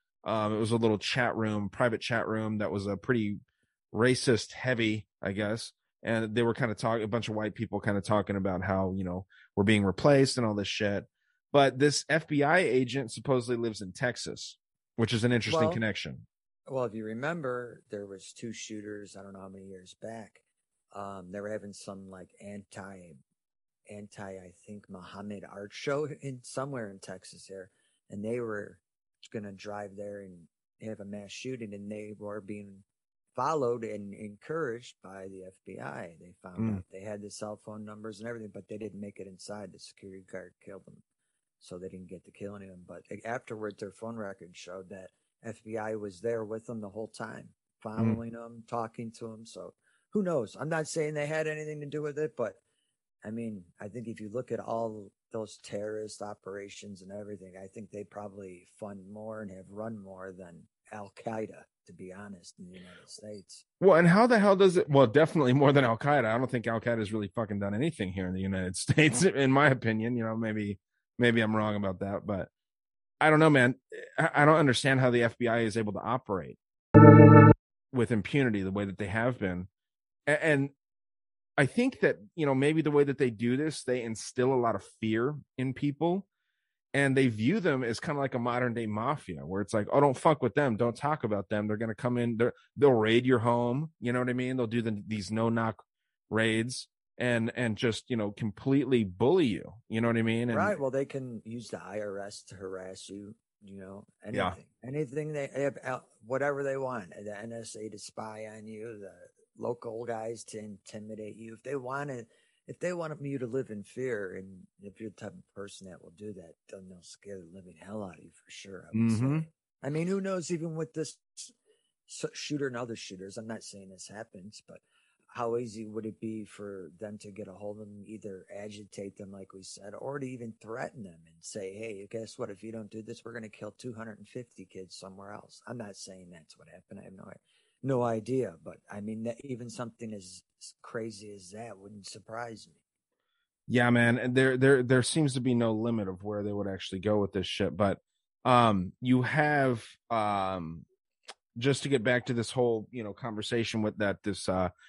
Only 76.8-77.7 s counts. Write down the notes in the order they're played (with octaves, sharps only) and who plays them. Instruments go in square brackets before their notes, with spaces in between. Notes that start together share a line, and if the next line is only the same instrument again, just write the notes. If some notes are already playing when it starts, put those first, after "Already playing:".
[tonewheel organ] A2 D#3 D4 A4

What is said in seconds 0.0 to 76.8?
Um, it was a little chat room, private chat room that was a pretty racist heavy, I guess. And they were kind of talking, a bunch of white people kind of talking about how, you know, we're being replaced and all this shit. But this FBI agent supposedly lives in Texas, which is an interesting Well- connection. Well, if you remember, there was two shooters. I don't know how many years back. Um, they were having some like anti, anti, I think Muhammad art show in somewhere in Texas here, and they were going to drive there and have a mass shooting, and they were being followed and encouraged by the FBI. They found Mm. out they had the cell phone numbers and everything, but they didn't make it inside. The security guard killed them, so they didn't get to kill anyone. But afterwards, their phone records showed that FBI was there with them the whole time, following them, talking to them. So who knows? I'm not saying they had anything to do with it, but I mean, I think if you look at all those terrorist operations and everything, I think they probably fund more and have run more than Al Qaeda, to be honest, in the United States. Well, and how the hell does it? Well, definitely more than Al Qaeda. I don't think Al Qaeda has really fucking done anything here in the United States, in my opinion. You know, maybe maybe I'm wrong about that, but I don't know, man. I, don't understand how the FBI is able to operate